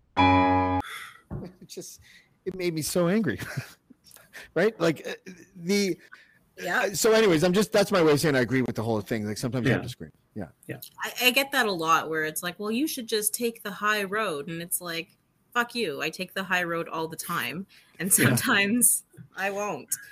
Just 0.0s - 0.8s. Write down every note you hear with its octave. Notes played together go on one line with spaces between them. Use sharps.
F#2 G#5 B5 D7